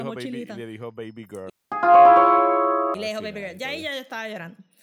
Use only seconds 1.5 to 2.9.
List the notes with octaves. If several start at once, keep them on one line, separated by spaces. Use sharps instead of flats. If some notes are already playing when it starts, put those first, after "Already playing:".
G#4
F4
C#5
E4
C#5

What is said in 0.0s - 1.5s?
dijo, baby, mochilita. y le dijo baby girl.